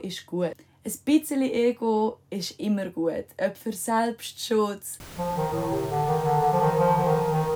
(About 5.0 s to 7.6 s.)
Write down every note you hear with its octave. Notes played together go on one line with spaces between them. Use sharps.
F3
D#3
A2
C3
D3
D#3
D3
D3
F3
D#3
F3
D3
D#3
D#3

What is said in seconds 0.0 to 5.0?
ist gut. Ein bisschen Ego ist immer gut. Ob für Selbstschutz,